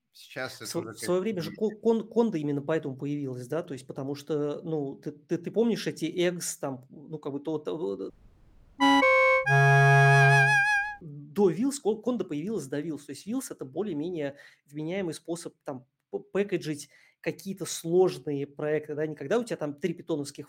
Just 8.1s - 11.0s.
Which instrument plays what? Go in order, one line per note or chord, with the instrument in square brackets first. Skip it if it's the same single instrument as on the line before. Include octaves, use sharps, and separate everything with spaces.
[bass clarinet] C#4 [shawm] B5
[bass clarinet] C5 [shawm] C#6
[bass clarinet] C#3 [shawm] G#5